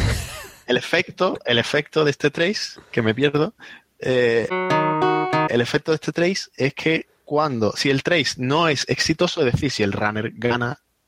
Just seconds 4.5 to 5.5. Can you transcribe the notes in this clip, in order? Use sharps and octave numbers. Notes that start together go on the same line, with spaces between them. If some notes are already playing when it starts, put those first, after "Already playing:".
Already playing: F#3
D#3
F#4
D#3